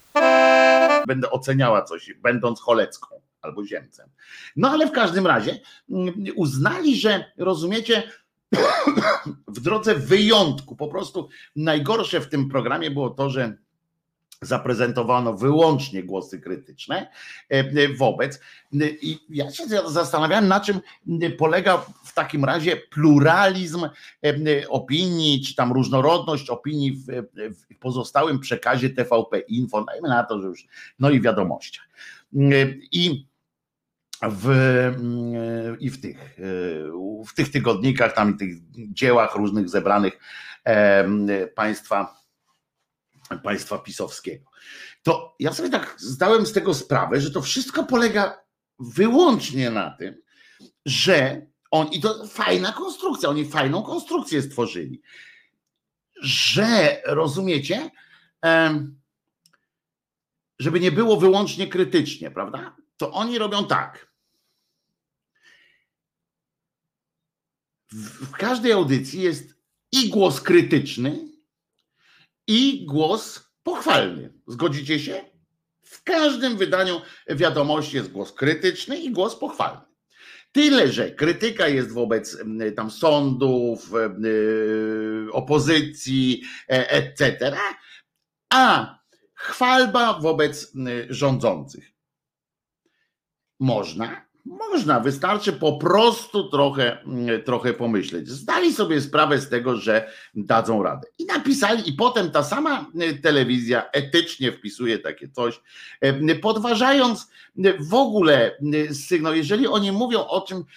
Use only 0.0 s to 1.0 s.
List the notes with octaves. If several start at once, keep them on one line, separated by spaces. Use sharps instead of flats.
D4
C4 E4
E4
D4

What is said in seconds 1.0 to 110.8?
będę oceniała coś, będąc cholecką albo ziemcem. No ale w każdym razie mm, uznali, że rozumiecie, w drodze wyjątku, po prostu najgorsze w tym programie było to, że zaprezentowano wyłącznie głosy krytyczne e, wobec. I ja się zastanawiałem, na czym polega w takim razie pluralizm e, opinii, czy tam różnorodność opinii w, w pozostałym przekazie TVP Info, dajmy na to, że już, no i wiadomościach. I w, i w tych, w tych tygodnikach, tam i tych dziełach różnych zebranych państwa państwa pisowskiego. To ja sobie tak zdałem z tego sprawę, że to wszystko polega wyłącznie na tym, że on, i to fajna konstrukcja, oni fajną konstrukcję stworzyli, że rozumiecie, żeby nie było wyłącznie krytycznie, prawda? To oni robią tak. W każdej audycji jest i głos krytyczny, i głos pochwalny. Zgodzicie się? W każdym wydaniu wiadomości jest głos krytyczny i głos pochwalny. Tyle, że krytyka jest wobec tam sądów, opozycji, e, etc., a chwalba wobec rządzących. Można, Można, wystarczy po prostu trochę, mm, trochę pomyśleć. Zdali sobie sprawę z tego, że dadzą radę. I napisali, i potem ta sama y, telewizja etycznie wpisuje takie coś, y, podważając y, w ogóle sygnał. Jeżeli oni mówią o czym,